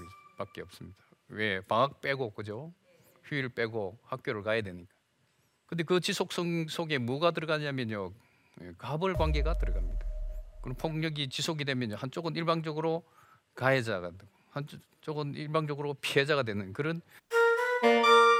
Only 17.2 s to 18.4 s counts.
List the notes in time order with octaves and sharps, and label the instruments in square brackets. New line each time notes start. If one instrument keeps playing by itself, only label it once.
[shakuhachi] A#4
B4
[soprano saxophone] A#3 [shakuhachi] D5
[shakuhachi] A#4 [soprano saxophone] D6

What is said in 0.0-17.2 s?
수밖에 없습니다. 왜 방학 빼고 그죠? 휴일 빼고 학교를 가야 되니까. 근데 그 지속성 속에 뭐가 들어가냐면요, 예, 가벌 관계가 들어갑니다. 그럼 폭력이 지속이 되면 한쪽은 일방적으로 가해자가 되고 한쪽은 일방적으로 피해자가 되는 그런